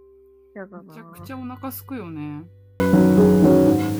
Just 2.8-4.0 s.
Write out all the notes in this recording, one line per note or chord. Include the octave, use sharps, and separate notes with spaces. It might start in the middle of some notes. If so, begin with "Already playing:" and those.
Already playing: F#2 B4
D#3 F#3 C#4
F#2 G#4
D#3 F#3 C#4
G#2